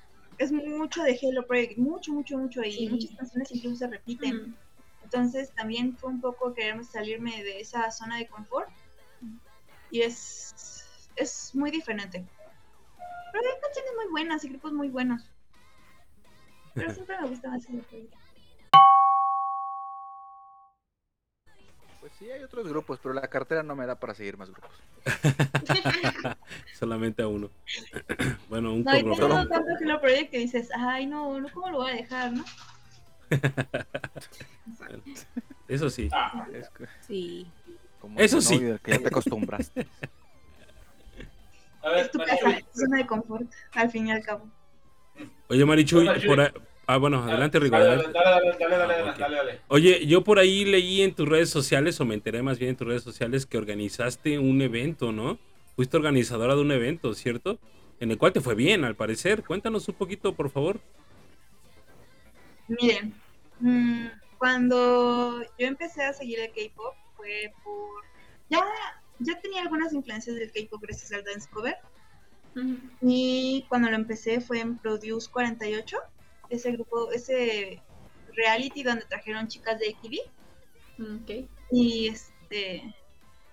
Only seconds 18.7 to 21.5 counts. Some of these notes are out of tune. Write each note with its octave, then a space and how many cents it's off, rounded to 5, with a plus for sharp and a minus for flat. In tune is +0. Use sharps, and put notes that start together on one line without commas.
G5 +0 C#6 +0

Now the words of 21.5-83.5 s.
Pues sí, hay otros grupos, pero la cartera no me da para seguir más grupos. Solamente a uno. bueno, un No, y cobro. tengo tanto Hello Project que dices, ay no, no, ¿cómo lo voy a dejar, no? Eso sí. Ah, Es que- Sí. como Eso sí. Que ya te acostumbraste. A ver, Es tu casa, tu zona de confort, al fin y al cabo. Oye, Marichuy, por ahí- Ah, bueno, adelante, Rigo. Dale, dale, dale, dale, dale, Ah, dale, dale. Oye, yo por ahí leí en tus redes sociales, o me enteré más bien en tus redes sociales, que organizaste un evento, ¿no? Fuiste organizadora de un evento, ¿cierto? En el cual te fue bien, al parecer. Cuéntanos un poquito, por favor. Miren, mm, cuando yo empecé a seguir el K-pop fue por. Ya, ya tenía algunas influencias del K-pop gracias al dance cover. Y cuando lo empecé fue en Produce 48, ese grupo, ese reality donde trajeron chicas de AKB. Ok. Y este.